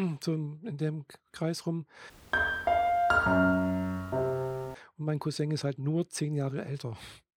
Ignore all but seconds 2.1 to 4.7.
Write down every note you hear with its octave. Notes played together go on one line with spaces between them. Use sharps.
G6
F5
F6
F#2
C3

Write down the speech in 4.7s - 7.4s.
und mein Cousin ist halt nur zehn Jahre älter.